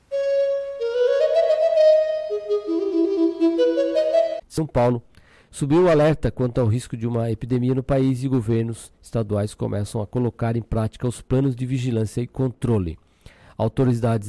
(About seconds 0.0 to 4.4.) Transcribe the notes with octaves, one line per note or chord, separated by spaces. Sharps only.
C#5
A#4
B4
C#5
D#5
E5
D#5
E5
D#5
G#4
G#4
E4
G4
E4
G4
E4
E4
B4
C#5
D#5
E5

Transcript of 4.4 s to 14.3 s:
de São Paulo subiu o alerta quanto ao risco de uma epidemia no país e governos estaduais começam a colocar em prática os planos de vigilância e controle. Autoridades